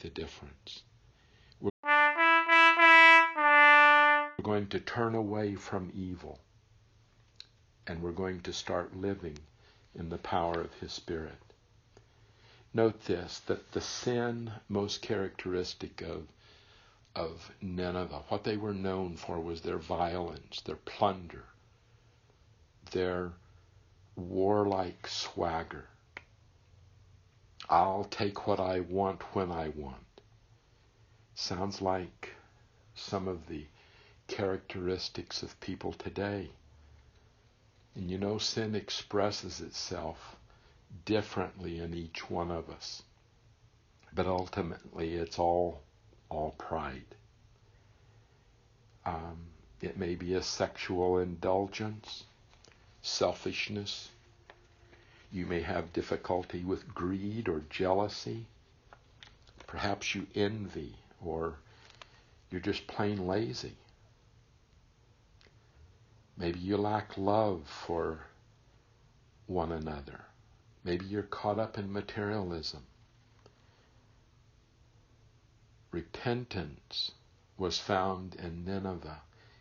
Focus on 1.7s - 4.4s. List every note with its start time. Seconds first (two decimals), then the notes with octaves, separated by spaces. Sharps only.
1.86 D4
2.17 E4
2.48 E4
2.79 E4
3.38 D4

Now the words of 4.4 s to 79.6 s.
going to turn away from evil and we're going to start living in the power of His Spirit. Note this that the sin most characteristic of of Nineveh. What they were known for was their violence, their plunder, their warlike swagger. I'll take what I want when I want. Sounds like some of the characteristics of people today. And you know, sin expresses itself differently in each one of us. But ultimately, it's all all pride. Um, it may be a sexual indulgence, selfishness. You may have difficulty with greed or jealousy. Perhaps you envy or you're just plain lazy. Maybe you lack love for one another. Maybe you're caught up in materialism repentance was found in Nineveh